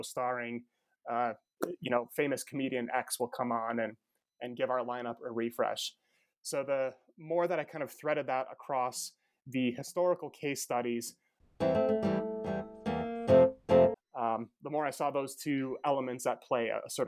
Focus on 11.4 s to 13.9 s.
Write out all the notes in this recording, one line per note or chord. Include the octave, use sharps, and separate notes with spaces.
E2 E3 G3 C4 E4
A3 C4
A3
E2 E3 G3
E2 E3 G3
E2 E3 G3 A#3
F2 C3 F3 A3
F2 C3 F3 A3 A#3